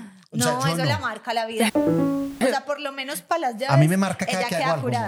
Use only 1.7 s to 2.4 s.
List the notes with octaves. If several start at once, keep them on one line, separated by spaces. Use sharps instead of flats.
D4
E3
C#4